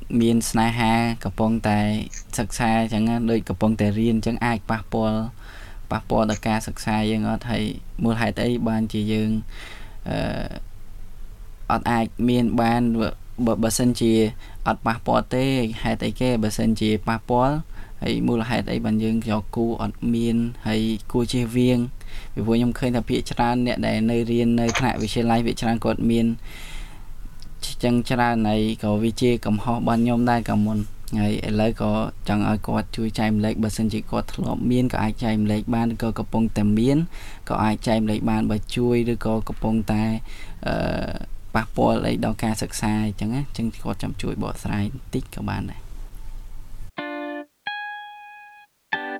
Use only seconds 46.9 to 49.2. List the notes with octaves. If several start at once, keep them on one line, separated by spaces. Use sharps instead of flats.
D4 F4
G#5
B3 D4 G4 A5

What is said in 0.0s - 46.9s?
មានស្នេហាកំពុងតែសិក្សាអញ្ចឹងណាដូចកំពុងតែរៀនអញ្ចឹងអាចប៉ះពាល់ប៉ះពាល់ដល់ការសិក្សាយើងអត់ហើយមូលហេតុអីបានជាយើងអឺអត់អាចមានបានបើបើសិនជាអត់ប៉ះពាល់ទេហេតុអីគេបើសិនជាប៉ះពាល់ហើយមូលហេតុអីបានយើងយកគូអត់មានហើយគួរជៀសវាងពីព្រោះខ្ញុំឃើញថាភាគច្រើនអ្នកដែលនៅរៀននៅថ្នាក់វិទ្យាល័យភាគច្រើនគាត់មានចឹងច្រើនហើយក៏វាជាកំហុសរបស់ខ្ញុំដែរក៏មុនហើយឥឡូវក៏ចង់ឲ្យគាត់ជួយចែកម្លែកបើសិនជាគាត់ធ្លាប់មានក៏អាចចែកម្លែកបានឬក៏កំពុងតែមានក៏អាចចែកម្លែកបានបើជួយឬក៏កំពុងតែអឺប៉ះពាល់អីដល់ការសិក្សាអញ្ចឹងណាអញ្ចឹងគាត់ចាំជួយបកស្រាយបន្តិចក៏បានដែរចា